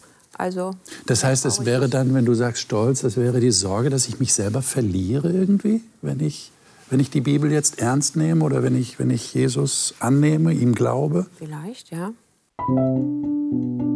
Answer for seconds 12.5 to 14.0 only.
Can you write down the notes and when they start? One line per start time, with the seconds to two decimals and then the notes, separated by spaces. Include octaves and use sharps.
12.59 B5
12.68 C3
12.77 E5
12.96 D4
13.23 D4
13.51 B2
13.79 D4